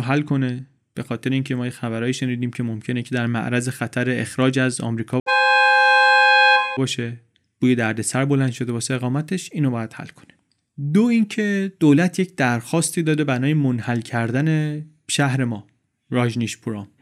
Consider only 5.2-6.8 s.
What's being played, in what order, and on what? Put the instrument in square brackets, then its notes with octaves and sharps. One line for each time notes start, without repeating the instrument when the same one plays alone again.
[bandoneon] C5 G#5